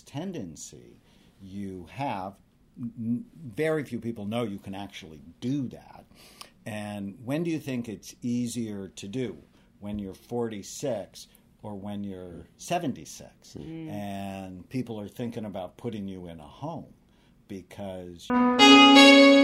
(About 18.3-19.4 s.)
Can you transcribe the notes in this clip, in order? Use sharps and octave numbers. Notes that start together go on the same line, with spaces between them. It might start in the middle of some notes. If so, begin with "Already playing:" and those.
Already playing: B3
C#4 G#4
C#5